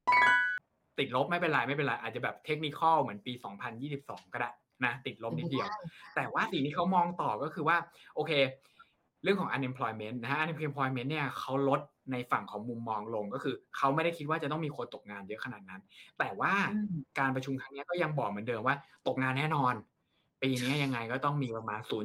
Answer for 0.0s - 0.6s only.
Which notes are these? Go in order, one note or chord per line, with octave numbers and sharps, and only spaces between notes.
B5 F#6 G#6 B6 C#7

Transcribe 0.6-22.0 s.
ติดลบไม่เป็นไรไม่เป็นไรอาจจะแบบเทคนิคอลเหมือนปี 2022 ก็ได้ นะติดลบนิดเดียวแต่ว่าสิ่งที่เขามองต่อก็คือว่าโอเค เรื่องของ unemployment นะฮะ unemployment เนี่ยเขาลด ในฝั่งของมุมมองลงก็คือเขาไม่ได้คิดว่าจะต้องมีคนตกงานเยอะขนาดนั้นแต่ว่าการประชุมครั้งนี้ก็ยังบอกเหมือนเดิมว่าตกงานแน่นอนปปีนี้ยังไงก็ต้องมีประมาณ